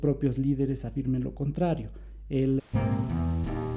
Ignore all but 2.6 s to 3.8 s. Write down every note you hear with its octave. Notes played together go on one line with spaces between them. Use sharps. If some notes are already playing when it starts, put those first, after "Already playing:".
A#1 G#2 C3 A#3
E2
D#1 D#2